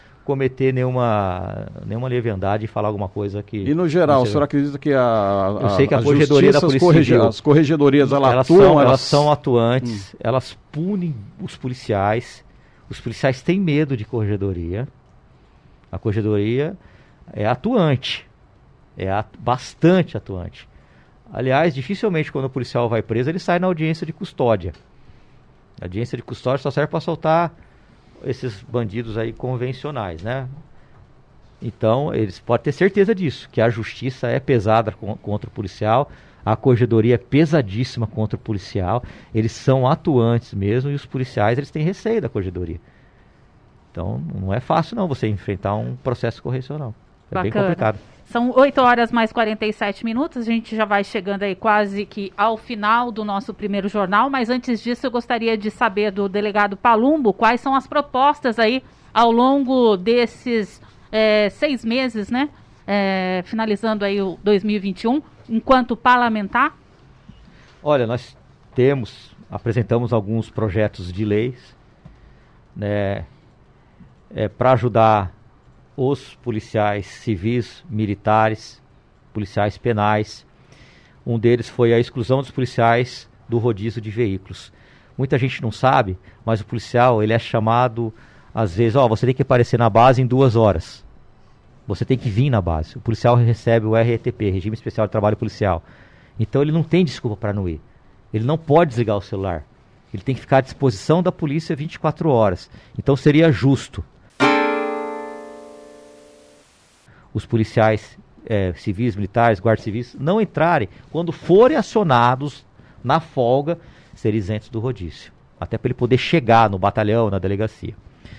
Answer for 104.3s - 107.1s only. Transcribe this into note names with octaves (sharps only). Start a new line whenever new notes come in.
A#3 C4 D4 G#4 A4 G5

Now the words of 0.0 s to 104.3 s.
cometer nenhuma, nenhuma leviandade e falar alguma coisa que... E no geral, o senhor acredita que a, a Eu sei que a, a corregedoria da Polícia correge, Civil, As corregedorias, elas, elas atuam... São, elas... elas são atuantes, hum. elas punem os policiais. Os policiais têm medo de corregedoria. A corregedoria é atuante é atu bastante atuante. Aliás, dificilmente quando o policial vai preso, ele sai na audiência de custódia. A audiência de custódia só serve para soltar esses bandidos aí convencionais, né? Então, eles podem ter certeza disso, que a justiça é pesada contra o policial, a corregedoria é pesadíssima contra o policial, eles são atuantes mesmo e os policiais eles têm receio da corregedoria. Então, não é fácil não você enfrentar um processo correcional. É Bacana. bem complicado. São 8 horas mais 47 minutos. A gente já vai chegando aí quase que ao final do nosso primeiro jornal. Mas antes disso, eu gostaria de saber do delegado Palumbo quais são as propostas aí ao longo desses é, seis meses, né? É, finalizando aí o 2021, enquanto parlamentar. Olha, nós temos, apresentamos alguns projetos de leis, né? É, para ajudar os policiais civis, militares, policiais penais. Um deles foi a exclusão dos policiais do rodízio de veículos. Muita gente não sabe, mas o policial ele é chamado às vezes, ó, oh, você tem que aparecer na base em duas horas. Você tem que vir na base. O policial recebe o RETP, Regime Especial de Trabalho Policial. Então ele não tem desculpa para não ir. Ele não pode desligar o celular. Ele tem que ficar à disposição da polícia 24 horas. Então seria justo